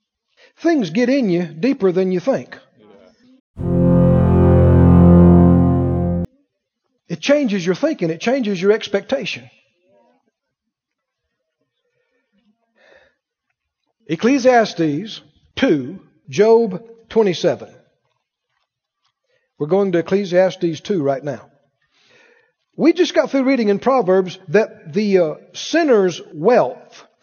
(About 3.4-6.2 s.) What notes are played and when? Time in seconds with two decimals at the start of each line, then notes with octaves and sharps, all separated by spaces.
3.59 F1 F2 C3 F3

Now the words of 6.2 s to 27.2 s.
It changes your thinking. It changes your expectation. Ecclesiastes 2, Job 27. We're going to Ecclesiastes 2 right now. We just got through reading in Proverbs that the uh, sinner's wealth